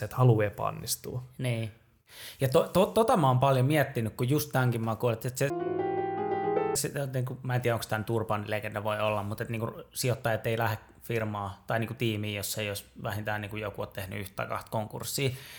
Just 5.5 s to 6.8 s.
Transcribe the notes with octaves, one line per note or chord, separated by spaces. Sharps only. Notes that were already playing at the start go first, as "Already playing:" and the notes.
Already playing: E3 F4
F#4
G#2
G4
G#2
G4
G#3 G#4
G4
E3 G#4
A4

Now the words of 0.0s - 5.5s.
et halua epäonnistua. Niin. Ja to, to, tota mä oon paljon miettinyt, kun just tämänkin mä kuulin, että se,